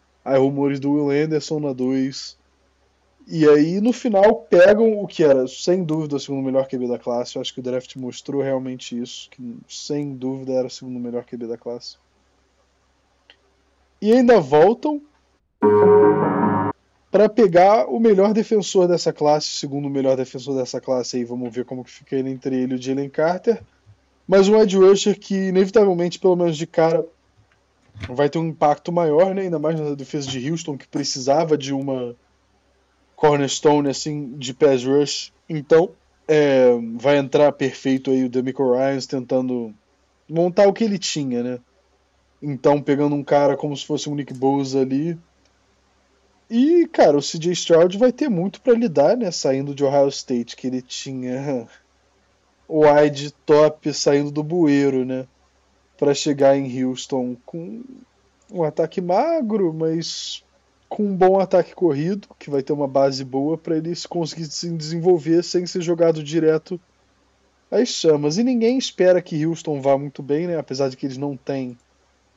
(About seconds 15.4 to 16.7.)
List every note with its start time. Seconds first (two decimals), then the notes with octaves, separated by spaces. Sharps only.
15.62 G#2 G#4
15.82 F#3
16.02 D#3
16.22 A#1
16.42 G#2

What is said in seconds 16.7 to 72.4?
para pegar o melhor defensor dessa classe, o segundo melhor defensor dessa classe aí. Vamos ver como que fica ele entre ele e o Jalen Carter mas um edge rusher que, inevitavelmente, pelo menos de cara, vai ter um impacto maior, né? ainda mais na defesa de Houston, que precisava de uma cornerstone assim de pass rush. Então, é, vai entrar perfeito aí o Demico Ryans tentando montar o que ele tinha, né? Então, pegando um cara como se fosse um Nick Bosa ali. E, cara, o CJ Stroud vai ter muito para lidar, né? Saindo de Ohio State, que ele tinha wide top saindo do bueiro, né? Para chegar em Houston com um ataque magro, mas com um bom ataque corrido, que vai ter uma base boa para ele conseguir se desenvolver sem ser jogado direto às chamas. E ninguém espera que Houston vá muito bem, né? Apesar de que eles não têm